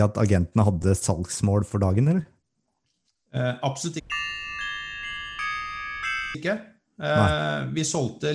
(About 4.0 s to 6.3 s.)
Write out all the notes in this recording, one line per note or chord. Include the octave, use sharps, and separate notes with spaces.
D6 A6 A#6 C7 E7 F7
G#6 G7
C7 F#7
D6 D#6 G#6 C#7 D7
E6 G6 C7 C#7 E7 F#7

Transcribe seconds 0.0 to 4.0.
at agentene hadde salgsmål for dagen, eller? Eh, absolutt